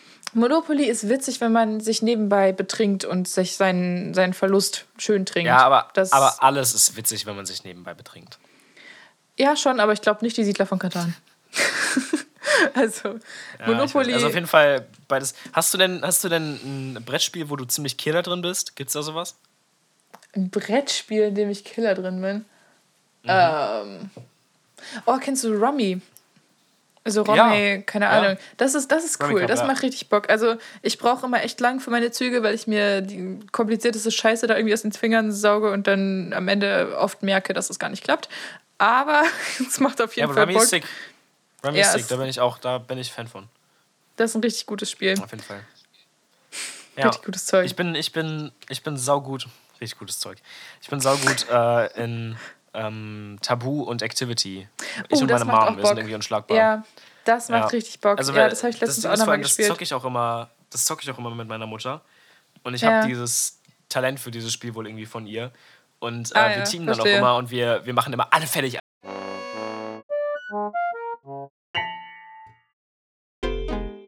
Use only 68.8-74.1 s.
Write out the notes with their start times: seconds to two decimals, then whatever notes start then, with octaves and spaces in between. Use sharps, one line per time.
69.04 G2 B3 C#5
69.53 A2
70.11 D5
70.35 F#6
70.52 G#3
70.75 F5
70.94 A#4
71.26 C#3
71.75 A5 A#6 B6 C#7 F7 F#7
73.43 F1 B3 F4 G4 A4 C5
73.68 G#3 B3 D#4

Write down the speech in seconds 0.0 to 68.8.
Monopoly ist witzig, wenn man sich nebenbei betrinkt und sich seinen, seinen Verlust schön trinkt. Ja, aber, das, aber alles ist witzig, wenn man sich nebenbei betrinkt. Ja, schon, aber ich glaube nicht die Siedler von Katan. also, Ja, Monopoly. Also auf jeden Fall beides. Hast du denn, hast du denn ein Brettspiel, wo du ziemlich Killer drin bist? Gibt's da sowas? ein Brettspiel, in dem ich Killer drin bin. Mhm. Ähm. Oh, kennst du Rummy? Also Rummy, Ja. keine Ja. Ahnung. Das ist, das ist cool, Cup, das ja. macht richtig Bock. Also ich brauche immer echt lang für meine Züge, weil ich mir die komplizierteste Scheiße da irgendwie aus den Fingern sauge und dann am Ende oft merke, dass es gar nicht klappt. Aber es macht auf Ja, jeden aber Fall Rummy Bock. ist sick. Rummy Ja, ist sick, da bin ich auch, da bin ich Fan von. Das ist ein richtig gutes Spiel. Auf jeden Fall. Ja, Richtig gutes Zeug. ich bin, ich bin, ich bin saugut. Richtig gutes Zeug. Ich bin saugut äh, in ähm, Tabu und Activity. Ich Oh, und das meine macht Mom, wir sind Bock. irgendwie unschlagbar. Ja, das macht Ja. richtig Bock. Also, ja, das habe ich letztens Ding auch nochmal allem, Das gespielt. zocke ich auch immer, das zocke ich auch immer mit meiner Mutter. Und ich Ja. habe dieses Talent für dieses Spiel wohl irgendwie von ihr. Und äh, Ah, wir teamen dann auch immer und wir, wir machen immer alle fertig,